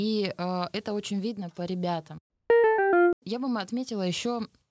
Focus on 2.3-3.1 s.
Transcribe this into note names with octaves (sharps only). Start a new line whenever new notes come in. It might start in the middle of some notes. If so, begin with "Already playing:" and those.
A#4
A4
G4
F4